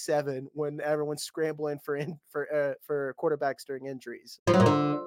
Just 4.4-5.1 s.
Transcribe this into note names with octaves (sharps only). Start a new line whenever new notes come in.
F3
F#3
A#2
D3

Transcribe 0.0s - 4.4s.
seven when everyone's scrambling for in, for uh, for quarterbacks during injuries.